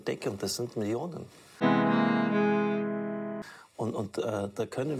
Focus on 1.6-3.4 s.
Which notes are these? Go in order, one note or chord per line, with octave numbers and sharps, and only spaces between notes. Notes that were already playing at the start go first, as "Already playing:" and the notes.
Already playing: C3 E3 G#3 B3
A#3
G#3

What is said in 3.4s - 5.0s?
Und, und äh, da können